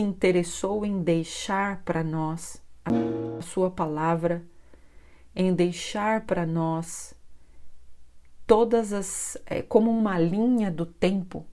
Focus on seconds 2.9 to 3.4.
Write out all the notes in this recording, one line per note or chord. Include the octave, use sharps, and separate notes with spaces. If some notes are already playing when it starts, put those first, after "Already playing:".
Already playing: A#2 A#3 C#4 E4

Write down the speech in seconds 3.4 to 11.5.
Sua palavra, em deixar para nós todas as. É, como uma linha do tempo,